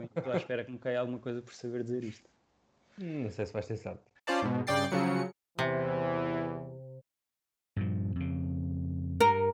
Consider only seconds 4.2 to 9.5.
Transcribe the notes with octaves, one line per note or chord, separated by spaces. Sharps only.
C#4 F4 C5 D5 A5
G#2 B2
G2 C#3 D5 G5 A6 C7
C#3 F3 F#3 C#7
E2 C3 E3
G2 A#2 F3
F2 C#3
G2 A#4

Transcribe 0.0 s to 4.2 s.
estou à espera que me caia alguma coisa por saber dizer isto. Não sei se vais ter sorte.